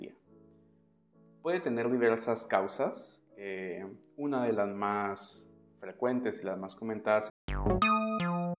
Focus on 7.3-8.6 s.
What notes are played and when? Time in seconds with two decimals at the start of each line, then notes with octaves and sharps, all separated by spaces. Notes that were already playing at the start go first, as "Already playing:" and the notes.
7.48 G1
7.66 G#2 F#3
7.82 A3 D#6
8.20 F3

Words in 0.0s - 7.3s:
día. Puede tener diversas causas. Eh, una de las más frecuentes y las más comentadas